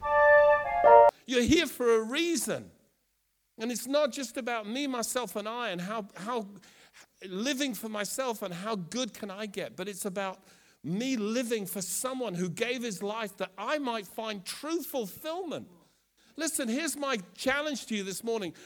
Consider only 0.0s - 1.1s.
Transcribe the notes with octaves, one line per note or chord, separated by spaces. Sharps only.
D5 A5 D6
C#5 F5 G#5
A#4 D5 F5 A#5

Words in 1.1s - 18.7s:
You're here for a reason. And it's not just about me, myself, and I, and how, how, living for myself and how good can I get, but it's about me living for someone who gave his life that I might find true fulfillment. Listen, here's my challenge to you this morning.